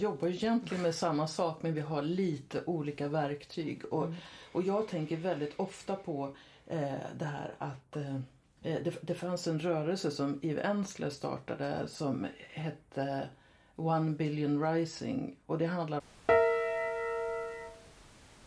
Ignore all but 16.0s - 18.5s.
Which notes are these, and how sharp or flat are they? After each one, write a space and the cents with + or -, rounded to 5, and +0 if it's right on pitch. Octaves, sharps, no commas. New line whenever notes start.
A#4 -15 E5 +0